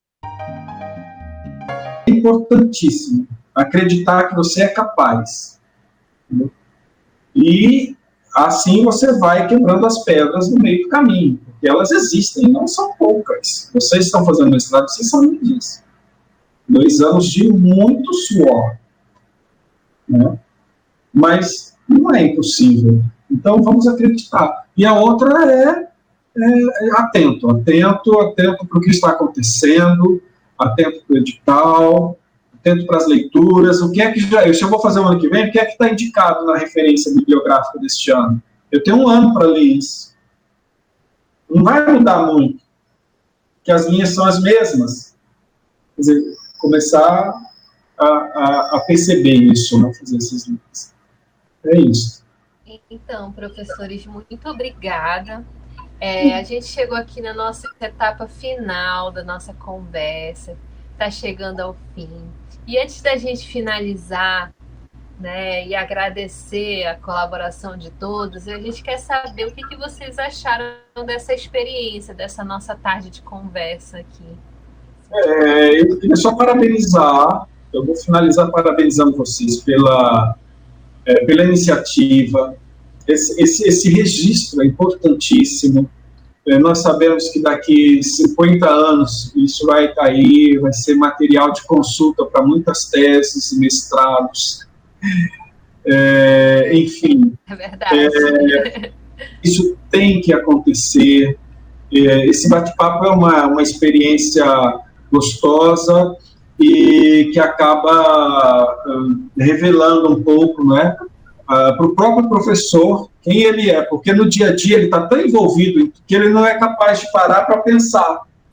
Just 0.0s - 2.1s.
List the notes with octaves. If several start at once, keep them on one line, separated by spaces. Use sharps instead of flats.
G2 G5 A#5
D#5 G5
D#3 A#3 C#4
G5
G2 G#5
D#5 G5
F3 C4
D#2
C#3 G#3 C#4
G5
C3 C#5 F5
D#5 G5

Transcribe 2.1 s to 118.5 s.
importantíssimo acreditar que você é capaz. E assim você vai quebrando as pedras no meio do caminho, porque elas existem, não são poucas. Vocês estão fazendo mestrado, vocês sabem disso. Dois anos de muito suor. Né? Mas não é impossível. Então vamos acreditar. E a outra é, é, é atento, atento, atento para o que está acontecendo, atento para o edital, atento para as leituras, o que é que já, eu já vou fazer o ano que vem, o que é que está indicado na referência bibliográfica deste ano? Eu tenho um ano para ler isso. Não vai mudar muito, que as linhas são as mesmas. Quer dizer, começar a, a, a perceber isso, não fazer essas linhas. É isso. Então, professores, muito obrigada. É, a gente chegou aqui na nossa etapa final da nossa conversa, está chegando ao fim. E antes da gente finalizar, né, e agradecer a colaboração de todos, a gente quer saber o que, que vocês acharam dessa experiência, dessa nossa tarde de conversa aqui. É, eu queria só parabenizar, eu vou finalizar parabenizando vocês pela, é, pela iniciativa, esse, esse, esse registro é importantíssimo, é, nós sabemos que daqui 50 anos isso vai estar aí, vai ser material de consulta para muitas teses e mestrados. É, enfim. É verdade. É, isso tem que acontecer. É, esse bate-papo é uma, uma experiência gostosa e que acaba uh, revelando um pouco, né, uh, para o próprio professor quem ele é, porque no dia a dia ele está tão envolvido que ele não é capaz de parar para pensar.